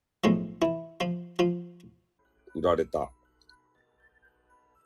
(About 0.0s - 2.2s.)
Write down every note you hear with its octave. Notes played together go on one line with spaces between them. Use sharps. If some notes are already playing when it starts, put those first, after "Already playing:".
B1 A2 F3 G#3 F4
E3 E4
F3 F4
F3 F4